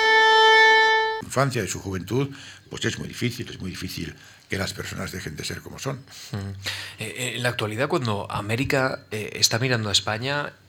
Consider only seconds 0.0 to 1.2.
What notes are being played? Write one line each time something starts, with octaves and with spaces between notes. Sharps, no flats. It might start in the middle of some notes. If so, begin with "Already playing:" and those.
Already playing: A4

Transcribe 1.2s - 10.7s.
infancia, de su juventud, pues es muy difícil, es muy difícil que las personas dejen de ser como son. En la actualidad, cuando América está mirando a España,